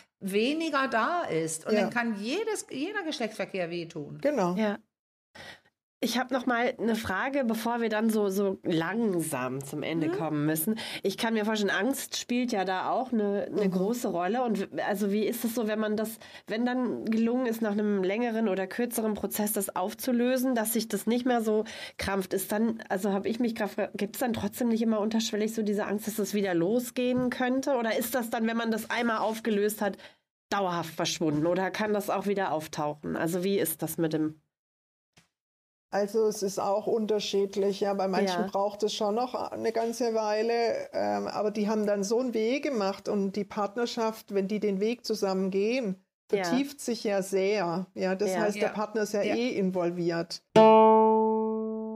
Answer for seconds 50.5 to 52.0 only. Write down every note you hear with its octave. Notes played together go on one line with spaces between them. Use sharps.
A3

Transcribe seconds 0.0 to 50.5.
weniger da ist. Und ja. dann kann jedes, jeder Geschlechtsverkehr wehtun. Genau. Ja. Ich habe noch mal eine Frage, bevor wir dann so so langsam zum Ende mhm. kommen müssen. Ich kann mir vorstellen, Angst spielt ja da auch eine, eine mhm. große Rolle. Und also wie ist es so, wenn man das, wenn dann gelungen ist, nach einem längeren oder kürzeren Prozess das aufzulösen, dass sich das nicht mehr so krampft, ist dann, also habe ich mich gerade, gibt es dann trotzdem nicht immer unterschwellig so diese Angst, dass das wieder losgehen könnte? Oder ist das dann, wenn man das einmal aufgelöst hat, dauerhaft verschwunden? Oder kann das auch wieder auftauchen? Also wie ist das mit dem also es ist auch unterschiedlich, ja. Bei manchen ja. braucht es schon noch eine ganze Weile, ähm, aber die haben dann so einen Weg gemacht und die Partnerschaft, wenn die den Weg zusammen gehen, vertieft ja. sich ja sehr. Ja, das ja. heißt, der Partner ist ja, eh involviert.